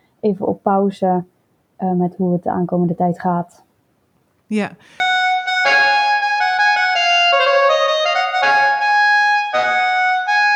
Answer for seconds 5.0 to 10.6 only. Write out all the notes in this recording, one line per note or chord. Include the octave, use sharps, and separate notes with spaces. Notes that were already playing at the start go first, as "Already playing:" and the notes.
Already playing: F#5
F#5
C#5 F5 G#5
G#5
F#5
G#5
F#5
F5
C#5
C5
C#5
D#5
D#5
F5
F#5
F#5
C#5 F5 G#5
G#5
D#5 F#5
G#5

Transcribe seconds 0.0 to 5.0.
even op pauze met hoe het de aankomende tijd gaat. Ja,